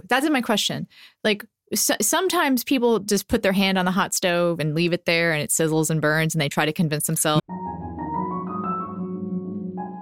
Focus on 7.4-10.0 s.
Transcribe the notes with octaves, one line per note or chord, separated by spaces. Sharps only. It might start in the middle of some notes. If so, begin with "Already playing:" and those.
F#3 A#5
E2 G#5
E2 G#5
D#3 A#5
F#3 B5
F#3 C#6
G#2 D#6
F#3 E6
G#2 C#6
F#3
G#2
F#3
G#2
F#3
G#5